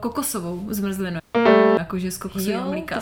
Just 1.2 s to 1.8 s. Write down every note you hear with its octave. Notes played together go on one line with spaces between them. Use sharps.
A#3
G3 A3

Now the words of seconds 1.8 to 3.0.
jakože z kokosového mlíka.